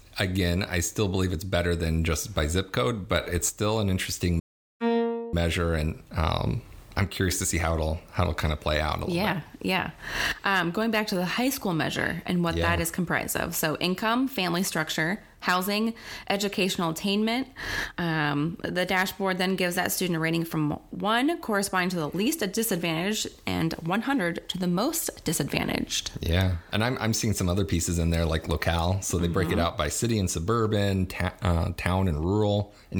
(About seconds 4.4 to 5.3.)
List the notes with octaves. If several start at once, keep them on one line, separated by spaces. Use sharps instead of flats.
A#3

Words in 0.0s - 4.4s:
again. I still believe it's better than just by zip code, but it's still an interesting